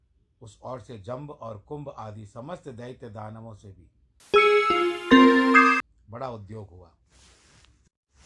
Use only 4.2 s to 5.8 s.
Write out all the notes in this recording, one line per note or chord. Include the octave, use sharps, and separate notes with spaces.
G#4 E6 C#7
F4
C4 A#4 C6 A6
D6 D#6 G6 G#6 C7 E7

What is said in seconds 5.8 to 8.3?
बड़ा उद्योग हुआ।